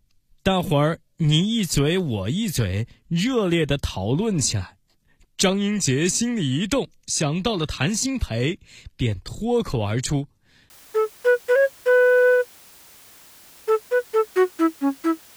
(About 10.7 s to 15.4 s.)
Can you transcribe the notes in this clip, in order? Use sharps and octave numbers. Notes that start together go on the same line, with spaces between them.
A4
B4
B4
C#5
B4
A4
B4
A4
F#4
E4
C#4
E4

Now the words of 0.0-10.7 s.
大伙儿你一嘴我一嘴，热烈的讨论起来。张英杰心里一动，想到了谭鑫培，便脱口而出